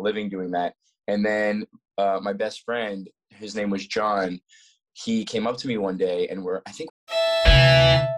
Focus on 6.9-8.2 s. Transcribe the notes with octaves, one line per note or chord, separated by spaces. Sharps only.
E5 A5
D2 C3 E3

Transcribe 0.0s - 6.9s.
a living doing that. And then uh, my best friend, his name was John. He came up to me one day, and we're I think